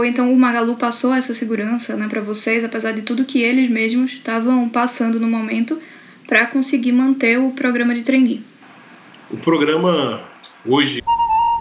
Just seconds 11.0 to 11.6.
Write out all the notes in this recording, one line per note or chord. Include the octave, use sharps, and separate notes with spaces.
A#5
A#5
A5
A#5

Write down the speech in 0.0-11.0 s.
então o Magalu passou essa segurança né, para vocês, apesar de tudo que eles mesmos estavam passando no momento para conseguir manter o programa de trainee? O programa, hoje